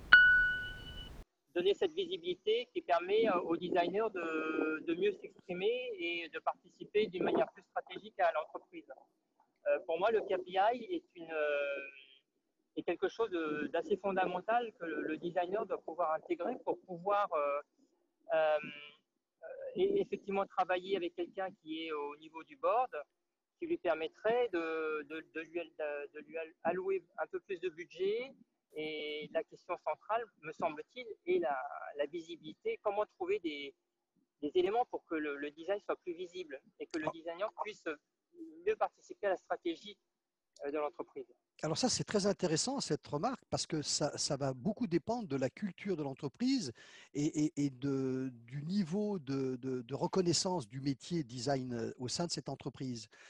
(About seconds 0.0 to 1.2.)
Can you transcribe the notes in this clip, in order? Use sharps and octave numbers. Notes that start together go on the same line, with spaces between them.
F#6